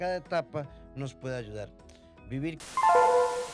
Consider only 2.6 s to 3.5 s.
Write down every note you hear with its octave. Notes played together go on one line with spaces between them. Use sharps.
C6
A5
F5
B4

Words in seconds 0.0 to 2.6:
cada etapa nos puede ayudar. Vivir